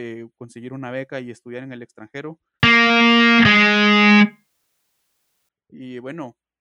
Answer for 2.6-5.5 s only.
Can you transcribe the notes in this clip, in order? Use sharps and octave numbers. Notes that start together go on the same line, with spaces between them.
A#3
G#3